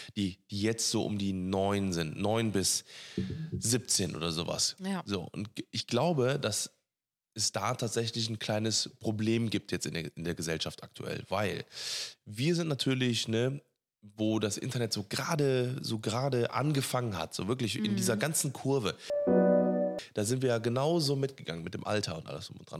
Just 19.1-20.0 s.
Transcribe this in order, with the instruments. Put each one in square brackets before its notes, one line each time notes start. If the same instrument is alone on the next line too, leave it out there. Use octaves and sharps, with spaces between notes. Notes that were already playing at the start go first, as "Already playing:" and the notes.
Already playing: [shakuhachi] D5
[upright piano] F#3 B3 D#4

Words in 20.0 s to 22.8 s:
da sind wir ja genauso mitgegangen mit dem Alter und alles und dran.